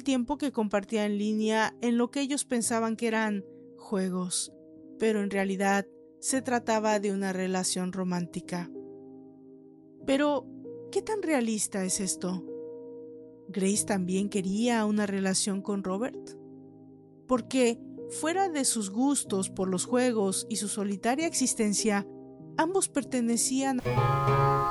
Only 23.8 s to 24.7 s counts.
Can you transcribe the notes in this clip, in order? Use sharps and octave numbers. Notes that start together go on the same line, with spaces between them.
B2
C#3 F4 G#4
C#3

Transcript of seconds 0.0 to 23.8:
tiempo que compartía en línea en lo que ellos pensaban que eran juegos, pero en realidad se trataba de una relación romántica. Pero, ¿qué tan realista es esto? ¿Grace también quería una relación con Robert? Porque, fuera de sus gustos por los juegos y su solitaria existencia, Ambos pertenecían